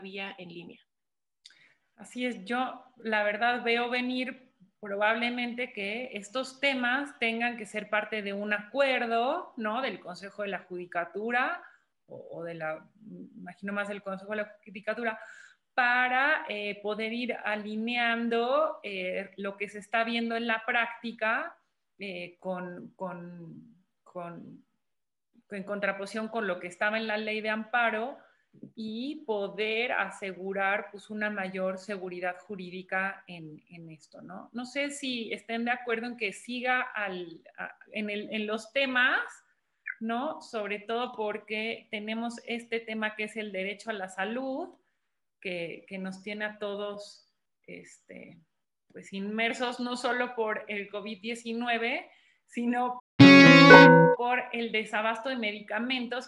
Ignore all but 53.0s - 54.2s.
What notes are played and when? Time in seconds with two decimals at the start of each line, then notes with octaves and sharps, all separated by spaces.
53.20 C#3 F#3 C#4
53.44 E3 C4
53.70 B4 C#5 A#5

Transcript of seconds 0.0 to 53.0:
vía en línea. Así es, yo la verdad veo venir probablemente que estos temas tengan que ser parte de un acuerdo, ¿no? Del Consejo de la Judicatura o, de la, imagino más del Consejo de la Judicatura, para eh, poder ir alineando eh, lo que se está viendo en la práctica eh, con, en contraposición con lo que estaba en la ley de amparo y poder asegurar pues, una mayor seguridad jurídica en, en, esto, ¿no? No sé si estén de acuerdo en que siga al, en, el, en, los temas, ¿no? Sobre todo porque tenemos este tema que es el derecho a la salud, que, que nos tiene a todos este, pues, inmersos no solo por el COVID-19, sino